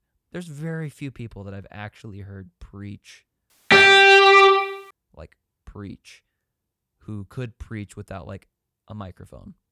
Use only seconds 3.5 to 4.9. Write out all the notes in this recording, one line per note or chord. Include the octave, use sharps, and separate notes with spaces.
G4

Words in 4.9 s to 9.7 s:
like preach, who could preach without like a microphone.